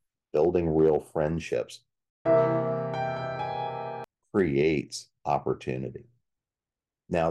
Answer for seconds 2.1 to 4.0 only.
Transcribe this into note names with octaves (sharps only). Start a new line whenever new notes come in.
C3 E3 A#3 E4 E5
G5
G5
G#5